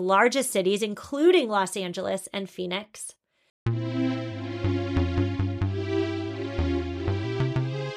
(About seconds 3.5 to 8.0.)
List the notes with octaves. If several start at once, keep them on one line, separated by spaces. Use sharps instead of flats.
A#2 C4 E4
G#2 C#4 F4
G2
F2
G2
G2
G2 E4 G4
G#2 C#4 F4
E2
F2 E4 G4
G2
A#2
C3
C3 G#4 C5
C#3